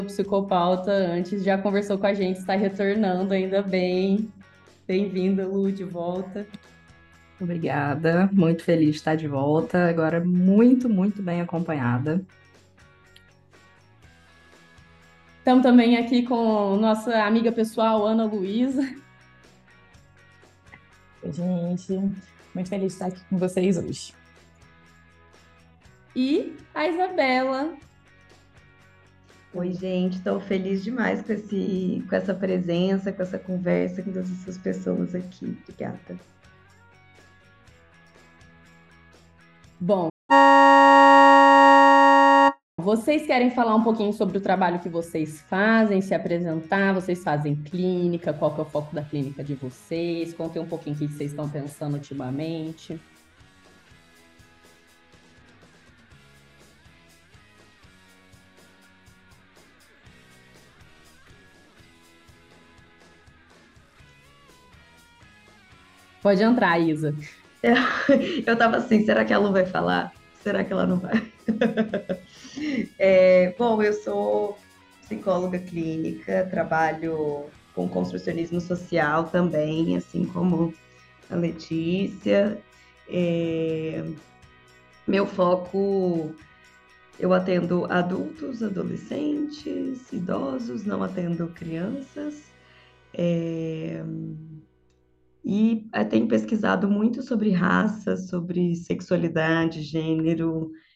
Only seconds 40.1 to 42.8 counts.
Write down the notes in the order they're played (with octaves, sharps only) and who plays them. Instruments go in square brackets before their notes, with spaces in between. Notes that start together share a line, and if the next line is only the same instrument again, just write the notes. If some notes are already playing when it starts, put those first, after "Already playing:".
[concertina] C#4 A#5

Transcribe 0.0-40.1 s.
Psicopauta antes, já conversou com a gente, está retornando, ainda bem. Bem-vinda, Lu, de volta. Obrigada, muito feliz de estar de volta, agora muito, muito bem acompanhada. Estamos também aqui com nossa amiga pessoal, Ana Luísa. Oi, gente. Muito feliz de estar aqui com vocês hoje. E a Isabela. Oi, gente. Estou feliz demais com, esse, com essa presença, com essa conversa com todas essas pessoas aqui. Obrigada. Bom,